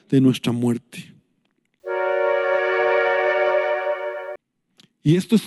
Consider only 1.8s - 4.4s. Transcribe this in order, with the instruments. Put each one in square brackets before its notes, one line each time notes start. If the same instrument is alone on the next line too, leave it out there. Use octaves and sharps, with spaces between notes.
[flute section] F#4 A#4 C#5 D5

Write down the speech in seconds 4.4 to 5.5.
Y esto es